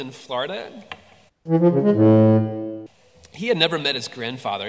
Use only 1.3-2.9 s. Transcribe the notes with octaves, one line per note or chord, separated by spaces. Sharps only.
E3
F3
C#3
G#3
A2